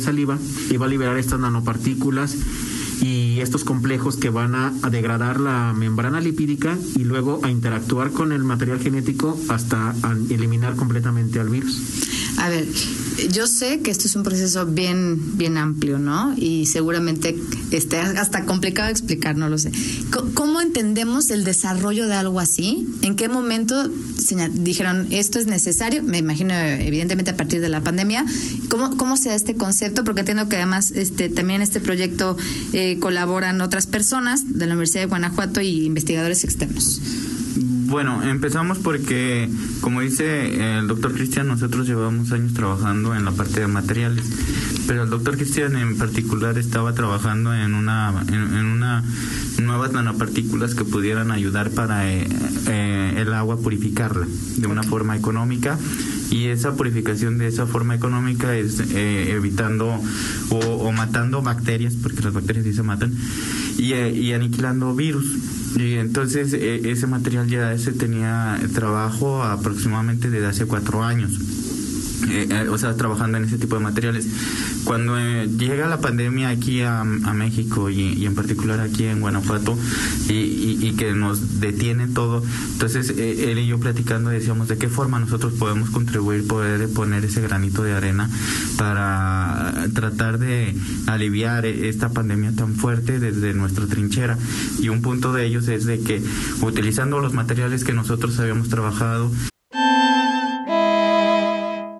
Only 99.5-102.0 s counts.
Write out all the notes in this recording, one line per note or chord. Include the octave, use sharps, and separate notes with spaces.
B3 C4 A5 G6
G#3 E4 D#5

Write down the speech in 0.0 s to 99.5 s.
saliva y va a liberar estas nanopartículas y estos complejos que van a, a, degradar la membrana lipídica y luego a interactuar con el material genético hasta eliminar completamente al virus. A ver, yo sé que esto es un proceso bien, bien amplio, ¿no? Y seguramente esté hasta complicado de explicar, no lo sé. ¿Cómo entendemos el desarrollo de algo así? ¿En qué momento dijeron esto es necesario? Me imagino, evidentemente, a partir de la pandemia. ¿Cómo, cómo se da este concepto? Porque entiendo que además este, también este proyecto eh, colaboran otras personas de la Universidad de Guanajuato y investigadores externos. Bueno, empezamos porque, como dice el doctor Cristian, nosotros llevamos años trabajando en la parte de materiales, pero el doctor Cristian en particular estaba trabajando en una, en, en una nuevas nanopartículas que pudieran ayudar para eh, eh, el agua purificarla de una forma económica y esa purificación de esa forma económica es eh, evitando o, o, matando bacterias, porque las bacterias sí se matan, y, y aniquilando virus. Y entonces eh, ese material ya se tenía trabajo aproximadamente desde hace cuatro años. Eh, eh, o sea, trabajando en ese tipo de materiales. Cuando eh, llega la pandemia aquí a, México y, en particular aquí en Guanajuato y, y, y que nos detiene todo, entonces él y yo platicando decíamos de qué forma nosotros podemos contribuir, poder poner ese granito de arena para tratar de aliviar esta pandemia tan fuerte desde nuestra trinchera. Y un punto de ellos es de que utilizando los materiales que nosotros habíamos trabajado,